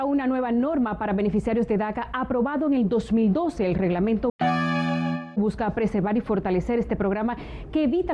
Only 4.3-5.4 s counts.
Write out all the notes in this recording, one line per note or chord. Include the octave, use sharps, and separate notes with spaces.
E2 D5 F#5 G#5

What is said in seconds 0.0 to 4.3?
una nueva norma para beneficiarios de DACA aprobado en el 2012. El reglamento